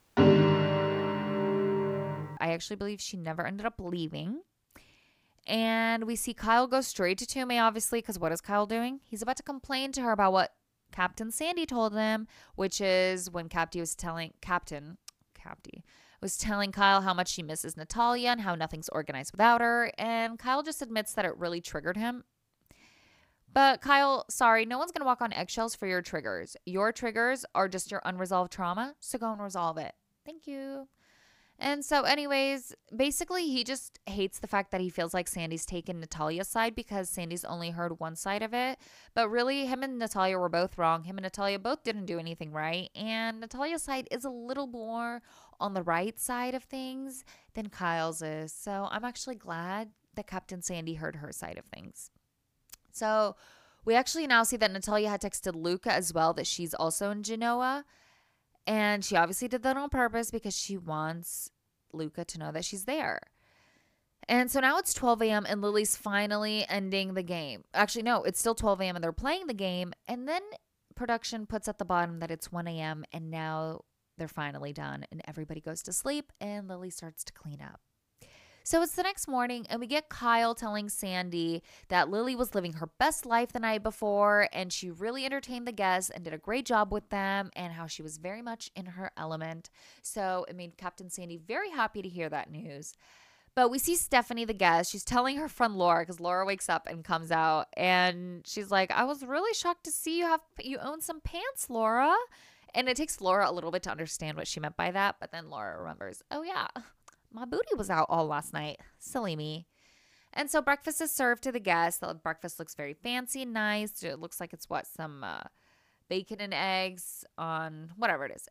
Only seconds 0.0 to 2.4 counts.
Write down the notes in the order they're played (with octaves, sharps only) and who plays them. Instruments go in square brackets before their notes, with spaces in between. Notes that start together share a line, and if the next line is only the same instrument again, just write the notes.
[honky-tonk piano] G#2 D3 D#3 G3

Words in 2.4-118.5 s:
I actually believe she never ended up leaving. And we see Kyle go straight to Tumi, obviously, because what is Kyle doing? He's about to complain to her about what Captain Sandy told them, which is when Capty was telling Captain Capty was telling Kyle how much she misses Natalia and how nothing's organized without her. And Kyle just admits that it really triggered him. But Kyle, sorry, no one's gonna walk on eggshells for your triggers. Your triggers are just your unresolved trauma, so go and resolve it. Thank you. And so, anyways, basically, he just hates the fact that he feels like Sandy's taken Natalia's side because Sandy's only heard one side of it. But really, him and Natalia were both wrong. Him and Natalia both didn't do anything right. And Natalia's side is a little more on the right side of things than Kyle's is. So, I'm actually glad that Captain Sandy heard her side of things. So, we actually now see that Natalia had texted Luka as well that she's also in Genoa. And she obviously did that on purpose because she wants Luka to know that she's there. And so now it's 12 a.m. and Lily's finally ending the game. Actually, no, it's still 12 a.m. and they're playing the game. And then production puts at the bottom that it's 1 a.m. and now they're finally done and everybody goes to sleep and Lily starts to clean up. So it's the next morning, and we get Kyle telling Sandy that Lily was living her best life the night before, and she really entertained the guests and did a great job with them, and how she was very much in her element. So it made Captain Sandy very happy to hear that news. But we see Stephanie, the guest. She's telling her friend Laura because Laura wakes up and comes out, and she's like, "I was really shocked to see you have you own some pants, Laura." And it takes Laura a little bit to understand what she meant by that, but then Laura remembers, "Oh yeah, my booty was out all last night. Silly me. And so breakfast is served to the guests. The breakfast looks very fancy and nice. It looks like it's what some uh, bacon and eggs on whatever it is.